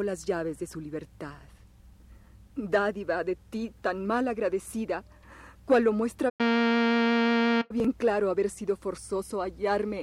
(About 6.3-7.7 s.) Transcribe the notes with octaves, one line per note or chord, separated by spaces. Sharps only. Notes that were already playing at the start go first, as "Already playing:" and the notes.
A#3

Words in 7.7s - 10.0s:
bien claro haber sido forzoso hallarme